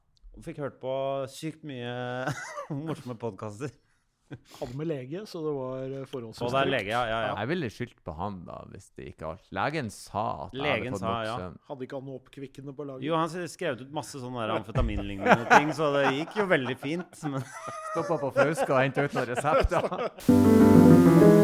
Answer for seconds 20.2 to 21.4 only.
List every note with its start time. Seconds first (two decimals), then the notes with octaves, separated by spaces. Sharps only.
20.29 G2 B3
20.44 A3
20.60 G2
20.75 F3 B3
20.85 F3 B3
20.95 C4
21.06 E3 C#4
21.16 G#3 D4
21.26 D#4